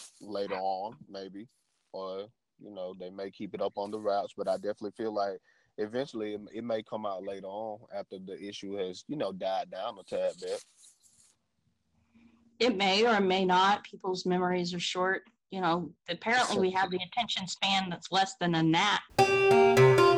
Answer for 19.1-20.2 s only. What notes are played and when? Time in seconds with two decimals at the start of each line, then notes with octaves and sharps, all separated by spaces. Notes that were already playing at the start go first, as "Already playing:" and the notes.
19.19 G4
19.51 A#3
19.77 C3
19.98 F4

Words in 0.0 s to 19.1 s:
later on, maybe, or you know they may keep it up on the routes. But I definitely feel like eventually it, it may come out later on after the issue has you know died down a tad bit. It may or may not. People's memories are short. You know, apparently we have the attention span that's less than a gnat.